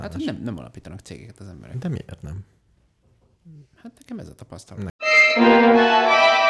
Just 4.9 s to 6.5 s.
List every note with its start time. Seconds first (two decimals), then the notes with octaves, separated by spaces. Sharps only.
5.01 D#5 E6 C7 D7
5.37 A#3 B3 F4 G4 B4
5.73 F#4 E5 G#5 A5
6.07 D#5 E5 G5 B5 D6